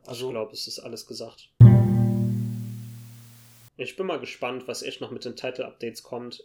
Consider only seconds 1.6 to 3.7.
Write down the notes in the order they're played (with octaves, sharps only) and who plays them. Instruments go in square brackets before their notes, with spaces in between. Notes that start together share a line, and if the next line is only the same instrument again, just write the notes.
[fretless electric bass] A#2 G3